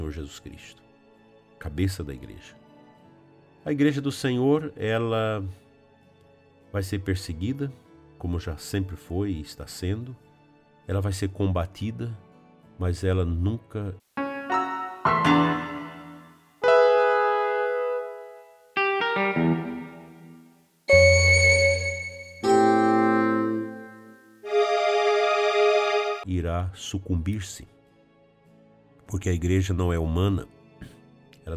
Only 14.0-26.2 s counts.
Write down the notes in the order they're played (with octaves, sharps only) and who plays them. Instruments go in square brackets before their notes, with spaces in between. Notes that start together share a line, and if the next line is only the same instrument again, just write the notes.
[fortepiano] C#4
F#4 A#5 E6
[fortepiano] E2 A3 C#6 [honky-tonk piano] C6 E6 B6
[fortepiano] E2 [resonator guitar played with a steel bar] B3 D4 A#5
[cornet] G#4 [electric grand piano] B4 E5
[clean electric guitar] G4
A#4
G3
E2
[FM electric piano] F2 C#5 [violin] C#7
[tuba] A2 [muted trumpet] C4 [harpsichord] G4 G5
[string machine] G#4 D#5 F5 D6 D#6